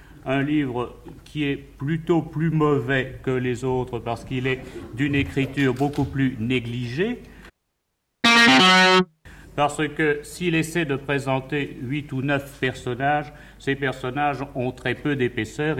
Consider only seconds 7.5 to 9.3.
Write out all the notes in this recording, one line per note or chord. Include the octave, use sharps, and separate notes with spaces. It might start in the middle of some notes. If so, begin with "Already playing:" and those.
A#3
A#3
C3
F#3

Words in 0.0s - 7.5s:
un livre qui est plutôt plus mauvais que les autres parce qu'il est d'une écriture beaucoup plus négligée,